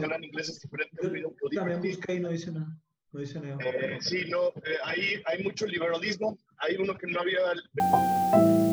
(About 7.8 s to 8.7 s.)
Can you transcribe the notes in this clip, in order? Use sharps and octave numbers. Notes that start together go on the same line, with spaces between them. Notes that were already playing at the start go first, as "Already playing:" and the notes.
Already playing: F#2 G5
G5
A2 E3 G3 E5